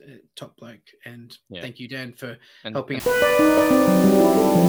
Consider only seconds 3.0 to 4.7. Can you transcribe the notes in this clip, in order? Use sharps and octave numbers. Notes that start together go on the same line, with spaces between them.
B4
D5
D#4
D5
C4
F#3
G3
E4
A4
F3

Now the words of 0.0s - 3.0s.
uh, top bloke. And yeah. thank you, Dan, for and, helping